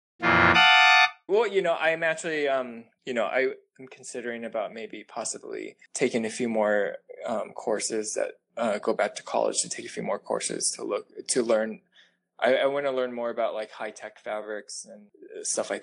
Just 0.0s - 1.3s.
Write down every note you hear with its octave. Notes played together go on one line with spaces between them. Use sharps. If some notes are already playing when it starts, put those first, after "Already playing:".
F2 A#2 E3 F4
F5 F#5 A5 D6 D#6 F#6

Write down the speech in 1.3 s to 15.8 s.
Well, you know, I'm actually, um, you know, I am considering about maybe possibly taking a few more um, courses that uh, go back to college to take a few more courses to look to learn. I, I want to learn more about like high tech fabrics and uh, stuff like